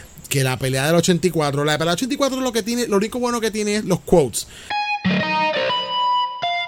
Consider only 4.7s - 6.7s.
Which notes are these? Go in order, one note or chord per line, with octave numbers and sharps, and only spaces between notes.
G#5
F#3 A3
D#5 A#5
C5 D5
B5
F5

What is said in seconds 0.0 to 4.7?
que la pelea del 84. La pelea del 84 lo que tiene, lo único bueno que tiene es los quotes.